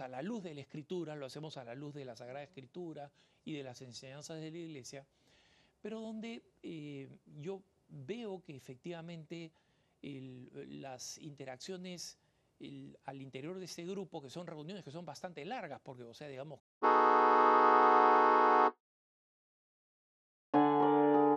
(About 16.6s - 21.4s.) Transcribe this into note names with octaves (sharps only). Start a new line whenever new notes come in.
B3 D#4 F#4 G#4 A4
D3 D5 F#5 G#5
A#4 D5
G#4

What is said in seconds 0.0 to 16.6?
a la luz de la escritura, lo hacemos a la luz de la Sagrada Escritura y de las enseñanzas de la Iglesia, pero donde eh, yo veo que efectivamente las interacciones al interior de ese grupo, que son reuniones que son bastante largas, porque, o sea, digamos,